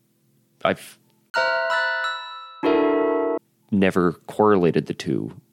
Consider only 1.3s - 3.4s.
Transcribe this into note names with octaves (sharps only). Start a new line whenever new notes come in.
C5 E5 A#5 F6 F#6
B5 E6 F#6 A6
E6
D4 E4 F#4 A4 A#4 E5